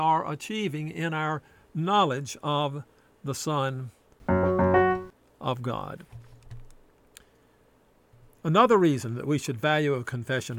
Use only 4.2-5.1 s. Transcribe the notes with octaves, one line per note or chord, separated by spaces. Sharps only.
F#2
F#3
F#2
F#3 F#4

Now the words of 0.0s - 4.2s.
are achieving in our knowledge of the Son